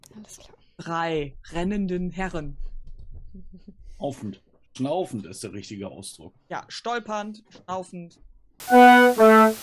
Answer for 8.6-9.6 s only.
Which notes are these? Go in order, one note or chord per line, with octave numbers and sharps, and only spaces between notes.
B3 F#5
A3